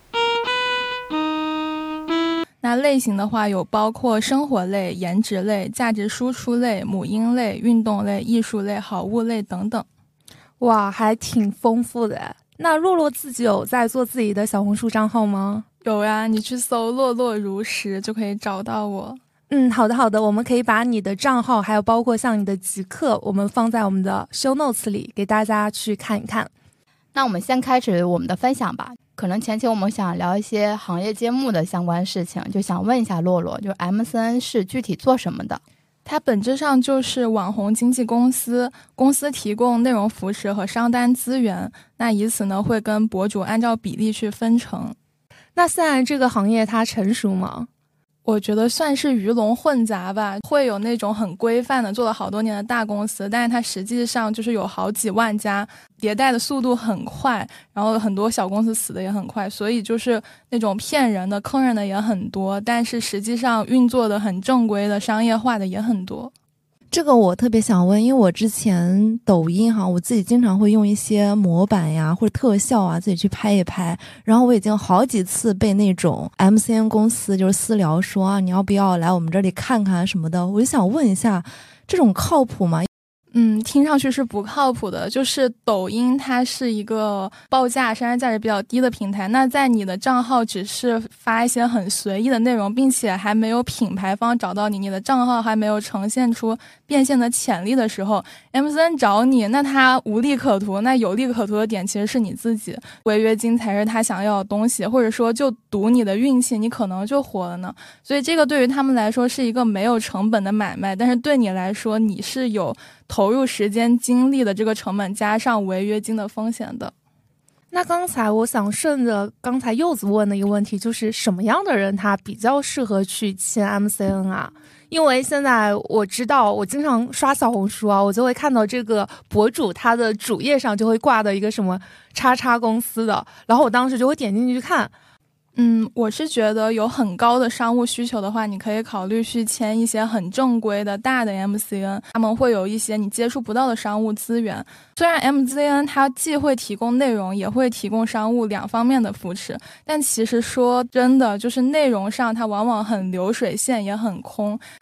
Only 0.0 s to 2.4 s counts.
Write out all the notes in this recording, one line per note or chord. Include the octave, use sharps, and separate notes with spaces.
A#4
B4
D#4
E4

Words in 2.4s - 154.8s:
那类型的话，有包括生活类、颜值类、价值输出类、母婴类、运动类、艺术类、好物类等等。哇，还挺丰富的。那洛洛自己有在做自己的小红书账号吗？有呀，你去搜“洛洛如实”就可以找到我。嗯，好的好的，我们可以把你的账号，还有包括像你的极客，我们放在我们的 show notes 里，给大家去看一看。那我们先开始我们的分享吧。可能前期我们想聊一些行业揭幕的相关事情，就想问一下洛洛，就是 MCN 是具体做什么的？它本质上就是网红经纪公司，公司提供内容扶持和商单资源，那以此呢会跟博主按照比例去分成。那现在这个行业它成熟吗？我觉得算是鱼龙混杂吧，会有那种很规范的做了好多年的大公司，但是它实际上就是有好几万家，迭代的速度很快，然后很多小公司死的也很快，所以就是那种骗人的、坑人的也很多，但是实际上运作的很正规的、商业化的也很多。这个我特别想问，因为我之前抖音哈，我自己经常会用一些模板呀或者特效啊，自己去拍一拍。然后我已经好几次被那种 MCN 公司就是私聊说啊，你要不要来我们这里看看什么的？我就想问一下，这种靠谱吗？嗯，听上去是不靠谱的。就是抖音，它是一个报价、商业价值比较低的平台。那在你的账号只是发一些很随意的内容，并且还没有品牌方找到你，你的账号还没有呈现出变现的潜力的时候，MCN 找你，那他无利可图。那有利可图的点其实是你自己，违约金才是他想要的东西，或者说就赌你的运气，你可能就火了呢。所以这个对于他们来说是一个没有成本的买卖，但是对你来说，你是有投。入时间精力的这个成本加上违约金的风险的，那刚才我想顺着刚才柚子问的一个问题，就是什么样的人他比较适合去签 MCN 啊？因为现在我知道，我经常刷小红书啊，我就会看到这个博主他的主页上就会挂的一个什么叉叉公司的，然后我当时就会点进去看。嗯，我是觉得有很高的商务需求的话，你可以考虑去签一些很正规的大的 MCN，他们会有一些你接触不到的商务资源。虽然 MCN 它既会提供内容，也会提供商务两方面的扶持，但其实说真的，就是内容上它往往很流水线，也很空。